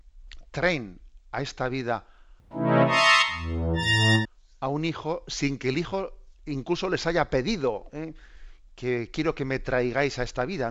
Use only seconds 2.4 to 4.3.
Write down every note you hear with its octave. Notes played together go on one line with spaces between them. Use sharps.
C3 E3 A3 C#4 D#4 E4
E5 A5 A#5 C6 C#6 D#6
E2
A2 A#5 A6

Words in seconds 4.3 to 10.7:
a un hijo sin que el hijo incluso les haya pedido ¿eh? que quiero que me traigáis a esta vida.